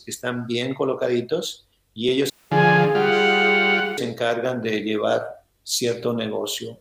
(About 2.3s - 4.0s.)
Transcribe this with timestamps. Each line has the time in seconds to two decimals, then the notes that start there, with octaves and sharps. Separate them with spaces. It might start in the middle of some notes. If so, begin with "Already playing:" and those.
2.52 D3 F3 G#4 G#5
2.95 G3 F4 F#5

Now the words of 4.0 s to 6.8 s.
se encargan de llevar cierto negocio,